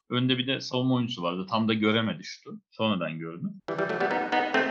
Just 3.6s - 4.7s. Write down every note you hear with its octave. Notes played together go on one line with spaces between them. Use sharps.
E3 G3
E3 G3
F#3 A3
G3 B3
B3 D#4
B3 D#4
A3 C4